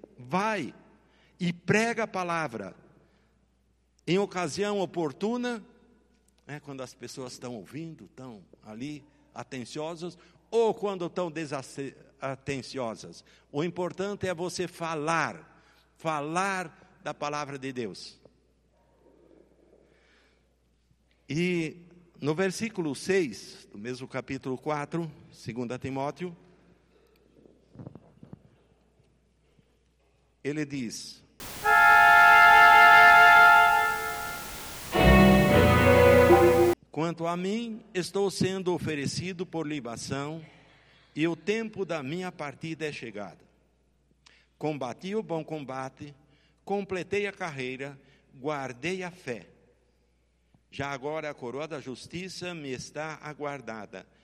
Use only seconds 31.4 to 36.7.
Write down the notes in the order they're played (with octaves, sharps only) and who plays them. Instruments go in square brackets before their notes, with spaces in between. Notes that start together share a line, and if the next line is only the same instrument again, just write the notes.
[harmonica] A4 F5 G#5
[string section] C2 D#3 F#4 [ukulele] A4 D5 E5
[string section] F2 A#2 B3
[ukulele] C#5
F4 G5